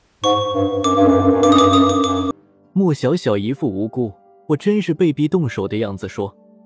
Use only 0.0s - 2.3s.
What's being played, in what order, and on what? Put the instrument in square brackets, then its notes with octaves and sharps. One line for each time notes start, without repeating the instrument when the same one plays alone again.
[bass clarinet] G#2 [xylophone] C#6
[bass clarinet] G2
[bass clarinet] F#2 [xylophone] D6
[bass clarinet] G2
F#2
G2
F#2
[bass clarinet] G2 [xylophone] D6
[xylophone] D#6
[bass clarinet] F#2 [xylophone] D6
[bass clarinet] G2
[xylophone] D#6
[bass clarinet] F#2
[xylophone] D6
[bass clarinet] F#2 [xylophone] D6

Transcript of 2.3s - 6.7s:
莫小小一副无辜，我真是被逼动手的样子说。